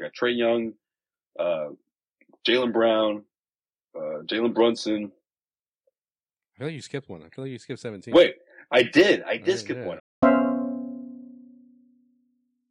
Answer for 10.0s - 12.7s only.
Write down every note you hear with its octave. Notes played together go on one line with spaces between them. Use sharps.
B3 C#4 C5 E5 F5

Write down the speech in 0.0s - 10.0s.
I got Trae Young, uh, Jaylen Brown, uh, Jalen Brunson. I feel like you skipped one. I feel like you skipped 17. Wait, I did. I did skip yeah. one.